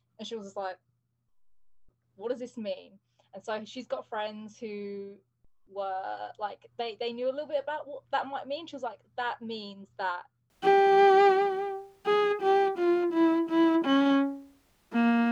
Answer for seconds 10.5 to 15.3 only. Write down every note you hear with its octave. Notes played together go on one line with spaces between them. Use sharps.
G4
G#4
G4
F4
E4
E4
C#4
A#3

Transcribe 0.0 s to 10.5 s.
and she was just like, "What does this mean?" And so she's got friends who were like they they knew a little bit about what that might mean. She was like, "That means that